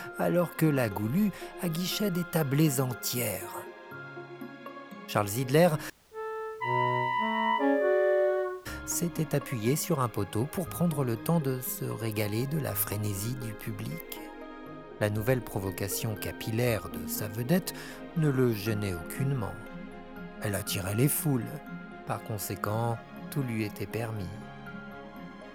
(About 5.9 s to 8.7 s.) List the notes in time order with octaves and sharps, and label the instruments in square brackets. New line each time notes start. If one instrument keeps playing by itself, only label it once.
[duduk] A4
[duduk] B2 [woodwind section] A#5 B5
[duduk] A3
[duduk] C#4 [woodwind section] G#4 D5
[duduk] F#4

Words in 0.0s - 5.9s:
alors que la goulue aguichait des tablées entières. Charles Zidler